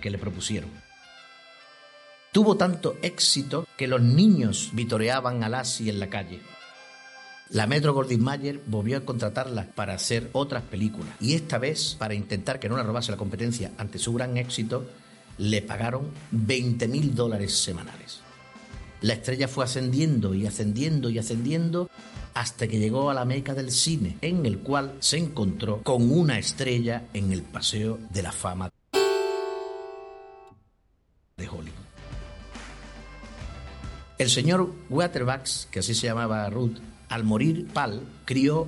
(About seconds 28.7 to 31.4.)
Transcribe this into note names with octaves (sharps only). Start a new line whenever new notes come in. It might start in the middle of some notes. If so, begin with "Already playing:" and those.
E4 F#4 G4 A4